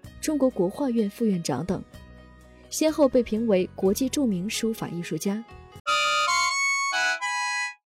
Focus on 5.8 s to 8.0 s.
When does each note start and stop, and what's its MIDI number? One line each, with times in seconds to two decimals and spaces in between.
5.87 6.23 74
5.87 6.23 87
5.87 6.23 89
6.27 6.48 77
6.27 6.48 84
6.27 6.48 85
6.50 6.90 85
6.93 7.12 64
6.93 7.12 78
6.93 7.12 80
7.22 7.67 80
7.22 7.67 83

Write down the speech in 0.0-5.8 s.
中国国画院副院长等，先后被评为国际著名书法艺术家、